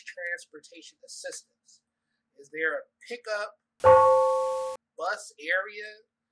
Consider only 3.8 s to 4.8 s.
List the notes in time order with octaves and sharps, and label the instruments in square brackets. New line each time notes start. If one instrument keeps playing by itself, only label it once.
[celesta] C5 A5 C#6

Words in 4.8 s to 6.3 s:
bus area?